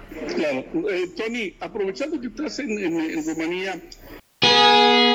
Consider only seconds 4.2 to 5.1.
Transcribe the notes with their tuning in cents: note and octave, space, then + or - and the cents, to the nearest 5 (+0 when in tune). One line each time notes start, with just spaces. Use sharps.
B3 -35 G#4 +0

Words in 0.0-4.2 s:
Claro. Eh, Tony, aprovechando que estás en, Rumanía,